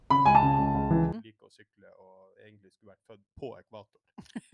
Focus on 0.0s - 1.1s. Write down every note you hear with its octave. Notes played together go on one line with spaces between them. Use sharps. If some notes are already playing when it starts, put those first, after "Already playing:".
C#3 B5
C#2 G#5
A5
C#3
C#2
C#2
E3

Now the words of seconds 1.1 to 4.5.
som Liker å sykle og egentlig skulle vært født på ekvator.